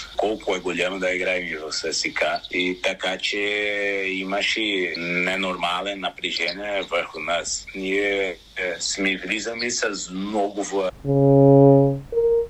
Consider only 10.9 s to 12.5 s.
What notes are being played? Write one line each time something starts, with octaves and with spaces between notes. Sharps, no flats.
C#3
A#4